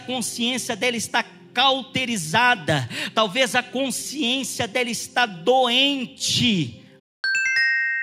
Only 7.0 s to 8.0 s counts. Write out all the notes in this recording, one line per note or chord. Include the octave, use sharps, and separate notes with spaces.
G6
E7
C7
A#6